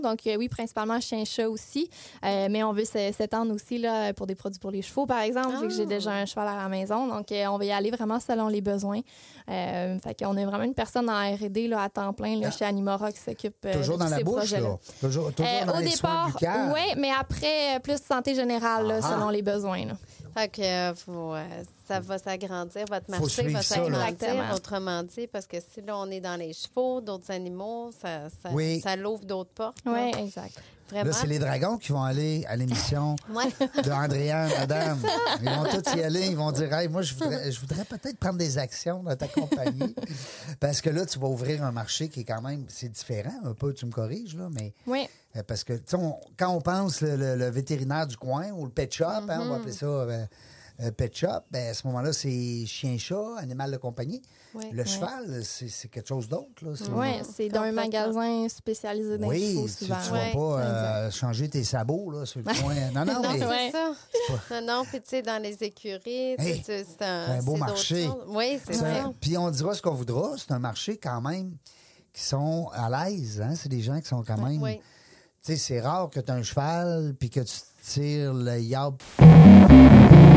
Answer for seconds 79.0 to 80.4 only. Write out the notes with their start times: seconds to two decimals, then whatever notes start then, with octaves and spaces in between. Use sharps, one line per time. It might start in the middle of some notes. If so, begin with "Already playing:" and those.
79.21 D#1 D#3 E3
79.44 F#2 G3 A#3
79.68 C#2 G#3 C4
79.90 C#2 G#2 B2
80.10 E1 B2 D3 F3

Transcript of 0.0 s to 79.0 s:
Donc, euh, oui, principalement chien-chat aussi. Euh, mais on veut s'étendre aussi là, pour des produits pour les chevaux, par exemple, vu que j'ai Ah. déjà un cheval à la maison. Donc, on va y aller vraiment selon les besoins. Fait qu'on est vraiment une personne en R&D là, à temps plein là, chez Animora qui s'occupe Toujours de dans tous la ces bouche, là. Toujours, toujours dans au les départ, oui, mais après, plus santé générale, Ah. selon les besoins. là. Fait que euh, faut, euh, ça va s'agrandir, votre marché va s'agrandir, autrement dit, parce que si là, on est dans les chevaux, d'autres animaux, ça, ça, Oui. ça l'ouvre d'autres portes. là. Oui, exact. Vraiment? Là, c'est les dragons qui vont aller à l'émission de Andréane, madame. Ils vont tous y aller. Ils vont dire, hey, moi, je voudrais, je voudrais peut-être prendre des actions dans ta compagnie. Parce que là, tu vas ouvrir un marché qui est quand même, c'est différent un peu, tu me corriges, là, mais. Oui. euh, Parce que, tu sais, quand on pense le, le- le vétérinaire du coin ou le pet shop, hein, on va appeler ça euh, euh, pet shop, ben, à ce moment-là, c'est chien-chat, animal de compagnie. Oui. le Oui. cheval, c'est c'est quelque chose d'autre. Oui, c'est dans un magasin spécialisé dans les Oui, chevaux, tu, tu souvent. vas pas euh, changer tes sabots là, sur le coin. Non, non, Non, mais c'est ça. Non, non, puis tu sais, dans les écuries, tu Hey, tu- c'est c'est un un, beau marché. Oui, c'est ça. Puis on dira ce qu'on voudra, c'est un marché quand même qui sont à l'aise. Hein? C'est des gens qui sont quand même. Oui. Tu sais, c'est rare que tu as un cheval puis que tu tires le yard